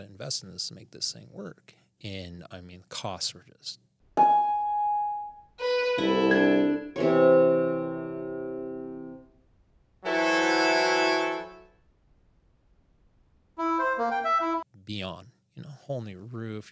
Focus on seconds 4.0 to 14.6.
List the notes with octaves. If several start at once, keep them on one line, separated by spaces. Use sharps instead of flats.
G#5
B4
C2 E4 A4
D4 G#6
C3 E3 C#5
E3 F#3 E4 F#4 A4 C5
E4
C5
A#3
G5
E5
E4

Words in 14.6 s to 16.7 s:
beyond, you know, whole new roof.